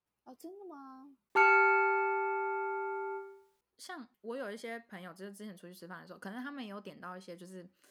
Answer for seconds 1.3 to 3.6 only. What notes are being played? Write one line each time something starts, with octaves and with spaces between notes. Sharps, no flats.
G4 A5 F6 C#7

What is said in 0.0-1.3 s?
哦，真的吗？